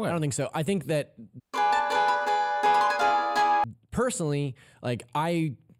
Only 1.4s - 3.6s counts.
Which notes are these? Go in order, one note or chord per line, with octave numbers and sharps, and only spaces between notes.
G#4 B4 D5 C6
A5
G#4 B4 D5 A5
B5
G#4 B4 D5
G#4 B4 D5
B5
C6
G#5
E4 G#4 D5 F5
E4 G#4 D5 G#5